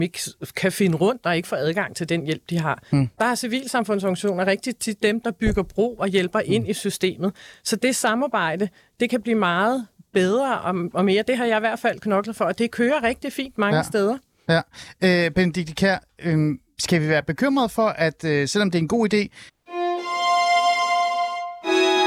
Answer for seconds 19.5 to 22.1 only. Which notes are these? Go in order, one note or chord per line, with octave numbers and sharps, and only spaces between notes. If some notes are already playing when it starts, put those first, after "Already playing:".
F4
F5 C6
E4 F#4 E5 G#5 D#6